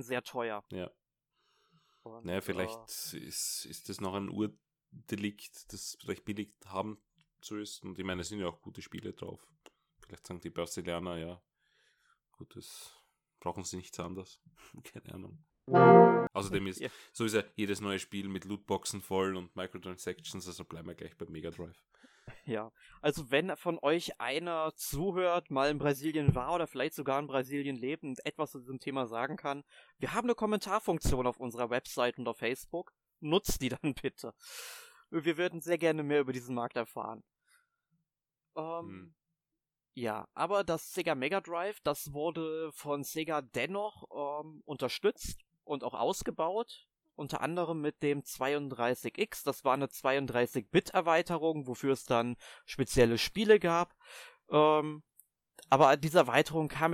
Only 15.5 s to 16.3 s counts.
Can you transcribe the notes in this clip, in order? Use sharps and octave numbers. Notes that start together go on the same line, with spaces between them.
C3 F3 A#3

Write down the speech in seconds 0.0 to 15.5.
sehr teuer. Ja. Und, naja, vielleicht äh, ist, ist das noch ein Urdelikt, das recht billig haben zu ist. Und ich meine, es sind ja auch gute Spiele drauf. Vielleicht sagen die Brasilianer, ja, gut, das brauchen sie nichts anderes. Keine Ahnung.